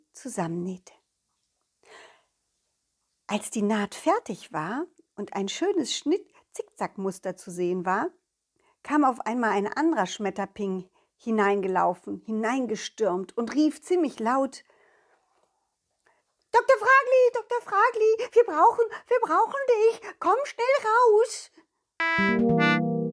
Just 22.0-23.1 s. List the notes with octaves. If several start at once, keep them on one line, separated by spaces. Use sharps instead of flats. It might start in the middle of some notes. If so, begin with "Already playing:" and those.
Already playing: E4
G3
A#3
A#3
E3
D4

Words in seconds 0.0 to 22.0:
zusammennähte. Als die Naht fertig war und ein schönes Schnitt Zickzackmuster zu sehen war, kam auf einmal ein anderer Schmetterping hineingelaufen, hineingestürmt und rief ziemlich laut Dr. Fragli, Dr. Fragli, wir brauchen, wir brauchen dich, komm schnell raus.